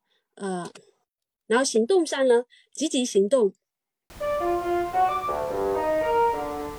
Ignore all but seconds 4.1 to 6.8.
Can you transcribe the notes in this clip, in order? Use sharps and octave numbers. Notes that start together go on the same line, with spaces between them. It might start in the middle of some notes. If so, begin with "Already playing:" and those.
D5
F4
F4
F#4
D6
D2
G2
D#4
A#4
D3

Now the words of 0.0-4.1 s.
呃，然后行动上呢，积极行动。